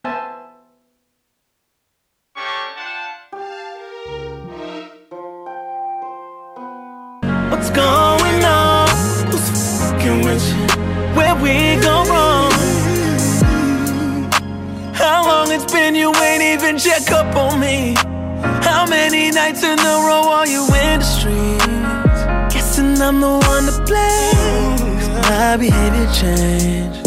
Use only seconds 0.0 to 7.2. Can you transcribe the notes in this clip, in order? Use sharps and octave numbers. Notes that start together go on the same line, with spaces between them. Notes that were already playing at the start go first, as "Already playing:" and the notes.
B3 C5 E5 G#5 A5
A3 C#4 D4 G4 C#6
D4 F4 F#5 G5 A5
G4 F5 A5
A#4
C#2
F3 D#4 A#4 E5
F3
G5
C5
B3